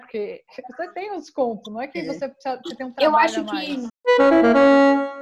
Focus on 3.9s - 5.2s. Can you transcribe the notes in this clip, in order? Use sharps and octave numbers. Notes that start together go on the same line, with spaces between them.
B4
C#4
E4
A#3
C#4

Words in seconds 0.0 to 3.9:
Porque você tem um desconto, não é que é. você, precisa, você tem um trabalho Eu acho mais.